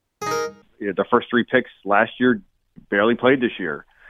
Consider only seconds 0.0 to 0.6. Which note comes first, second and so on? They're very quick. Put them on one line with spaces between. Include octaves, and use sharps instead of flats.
G#4 D#4 A#4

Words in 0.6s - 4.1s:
you know, the first three picks last year, barely played this year,